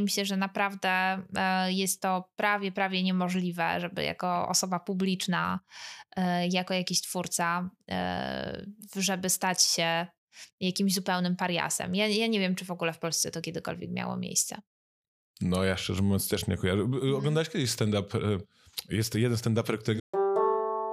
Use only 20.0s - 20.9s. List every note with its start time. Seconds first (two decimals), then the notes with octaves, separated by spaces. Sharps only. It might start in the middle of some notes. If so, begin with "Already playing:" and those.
20.13 G3
20.36 A3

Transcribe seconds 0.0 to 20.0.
mi się, że naprawdę y, jest to prawie, prawie niemożliwe, żeby jako osoba publiczna, jako jakiś twórca, żeby stać się jakimś zupełnym pariasem. Ja, ja nie wiem, czy w ogóle w Polsce to kiedykolwiek miało miejsce. No ja szczerze mówiąc też nie kojarzę. Oglądałeś kiedyś stand-up jest to jeden stand-uper, którego